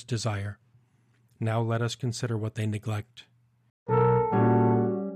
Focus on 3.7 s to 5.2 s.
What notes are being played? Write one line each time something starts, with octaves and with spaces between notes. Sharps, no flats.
B1 A4 A#4
A#2 G3 C#4 F#4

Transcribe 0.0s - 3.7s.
desire. Now let us consider what they neglect.